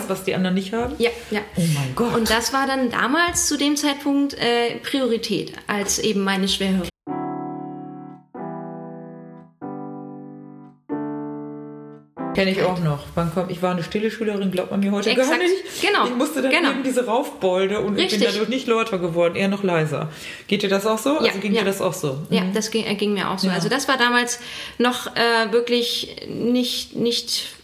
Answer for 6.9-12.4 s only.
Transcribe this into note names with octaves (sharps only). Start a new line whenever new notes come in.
D3 F#3 C4 E4
E3 G3 B3
D3 G3 B3
D3 A3 D4
E3 G3 C4 E4